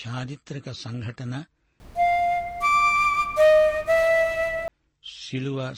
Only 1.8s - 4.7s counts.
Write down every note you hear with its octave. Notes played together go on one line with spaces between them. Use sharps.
F5
D6
D#5
E5